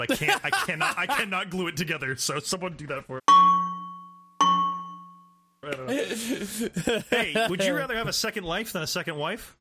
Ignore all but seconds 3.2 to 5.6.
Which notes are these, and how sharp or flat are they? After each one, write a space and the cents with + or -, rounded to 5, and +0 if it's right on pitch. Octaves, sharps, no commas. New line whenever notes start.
C#6 +5
C#6 -10